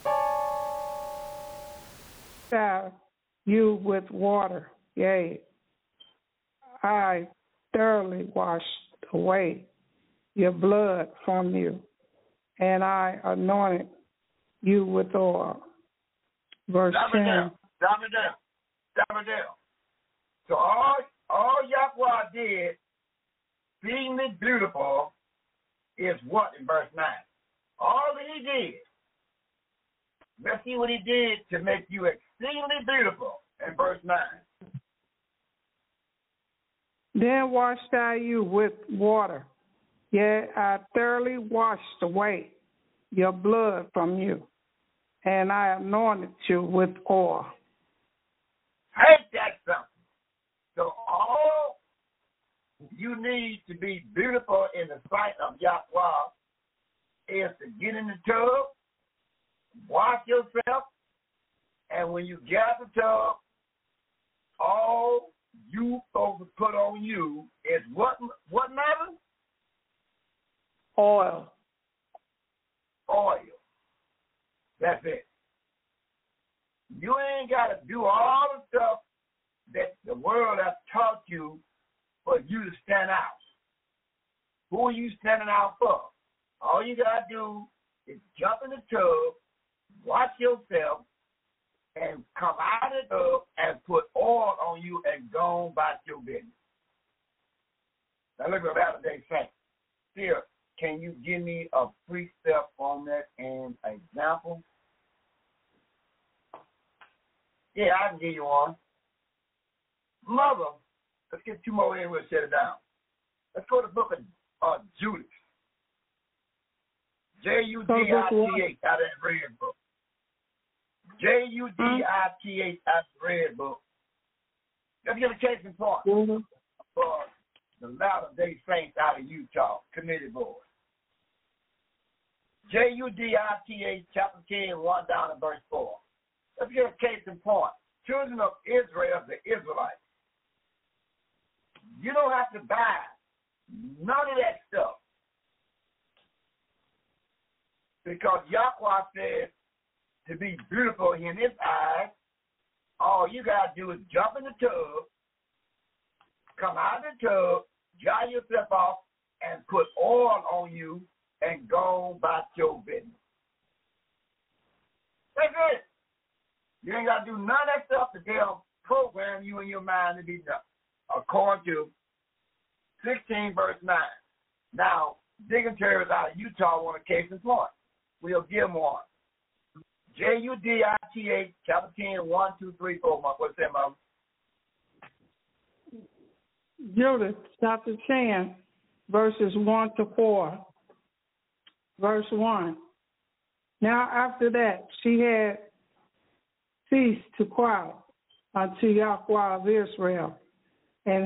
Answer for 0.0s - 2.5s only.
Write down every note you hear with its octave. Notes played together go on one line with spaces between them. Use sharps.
C#5 D5 G#5 A5 C#6